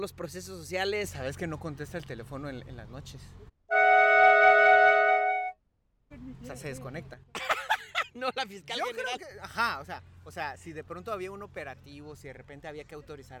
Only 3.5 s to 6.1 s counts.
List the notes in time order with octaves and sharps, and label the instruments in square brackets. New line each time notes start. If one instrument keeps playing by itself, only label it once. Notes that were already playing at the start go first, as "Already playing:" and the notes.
[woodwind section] G#4 D#5 E5 F#5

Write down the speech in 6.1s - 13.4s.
O sea, se desconecta. No, la fiscal Yo general. creo que, ajá, o sea, o sea, si de pronto había un operativo, si de repente había que autorizar